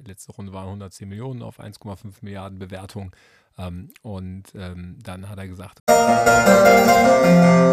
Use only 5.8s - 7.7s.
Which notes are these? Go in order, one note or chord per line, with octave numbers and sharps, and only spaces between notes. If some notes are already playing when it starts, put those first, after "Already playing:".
A#3 A#4 D#5
A#2
A#2 F4 A#4
G3 G4 C5
A#2 F5
G5
A#3 C5 F5
C3
F3
C3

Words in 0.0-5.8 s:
letzte Runde waren 110 Millionen auf 1,5 Milliarden Bewertung. Ähm, und ähm, dann hat er gesagt,